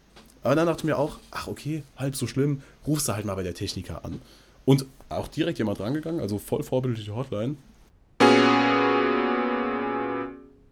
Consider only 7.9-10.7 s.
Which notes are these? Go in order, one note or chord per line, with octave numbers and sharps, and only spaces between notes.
A#2 B3 C#4 F#4 G#4